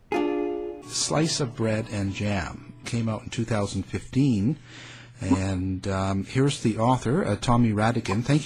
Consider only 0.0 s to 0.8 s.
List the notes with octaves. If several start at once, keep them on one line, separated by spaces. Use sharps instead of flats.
D4 F4 G#4